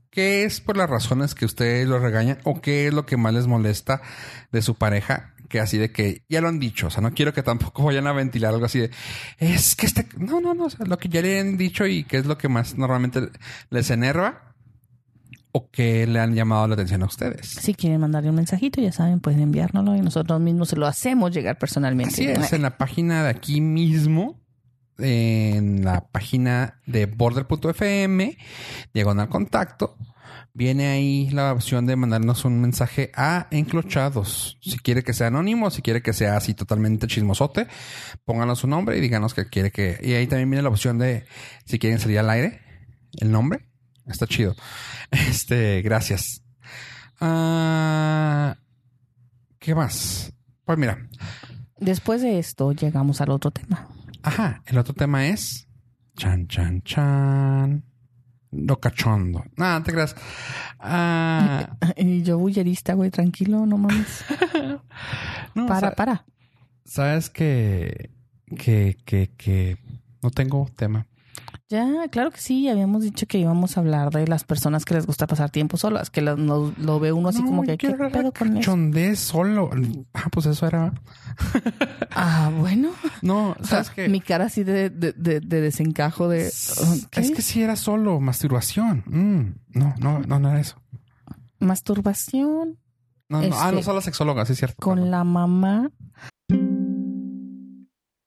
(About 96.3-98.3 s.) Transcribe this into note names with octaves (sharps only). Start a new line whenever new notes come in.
F#3 G3 C4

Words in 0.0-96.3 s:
¿Qué es por las razones que ustedes los regañan o qué es lo que más les molesta de su pareja? Que así de que ya lo han dicho, o sea, no quiero que tampoco vayan a ventilar algo así de es que este, no, no, no, o sea, lo que ya le han dicho y qué es lo que más normalmente les enerva o que le han llamado la atención a ustedes. Si quieren mandarle un mensajito, ya saben, pueden enviárnoslo y nosotros mismos se lo hacemos llegar personalmente. Así es, en la página de aquí mismo, en la página de border.fm, diagonal contacto, viene ahí la opción de mandarnos un mensaje a enclochados. Si quiere que sea anónimo, si quiere que sea así totalmente chismosote, pónganos su nombre y díganos que quiere que... Y ahí también viene la opción de si quieren salir al aire, el nombre. Está chido. Este, gracias. Ah, ¿Qué más? Pues mira, Después de esto, llegamos al otro tema. Ajá, el otro tema es chan chan chan lo cachondo. Nada, te creas. Ah, Y yo bullerista, güey, tranquilo, no mames. no, Para, sa- para. Sabes que que que que no tengo tema. Ya, claro que sí, habíamos dicho que íbamos a hablar de las personas que les gusta pasar tiempo solas, que lo, lo ve uno así No, como que, ¿qué pedo con eso? solo. Ah, pues eso era. Ah, bueno. No, O sea, sabes que mi cara así de, de, de- de desencajo de... ¿qué? es que si era solo masturbación. Mm, no, no, no, no era eso. Masturbación No, no, ah, Este, no son las sexólogas, sí es cierto. con la mamá